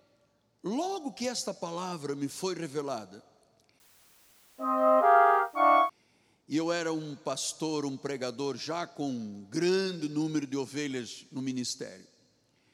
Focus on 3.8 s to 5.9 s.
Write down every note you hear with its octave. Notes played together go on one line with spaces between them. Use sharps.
C4 D#5
G4 G#4 A#4 F5
D4 E4 D#5 F5 F#5 C#6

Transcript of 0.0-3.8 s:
logo que esta palavra me foi revelada,